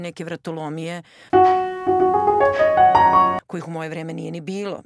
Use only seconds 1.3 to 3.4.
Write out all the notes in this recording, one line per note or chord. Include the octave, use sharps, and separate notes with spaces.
F#4
F#4
F#4
G#4
G#4
C#5
D#5
F#5
A#5
C#6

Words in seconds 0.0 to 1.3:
neke vratolomije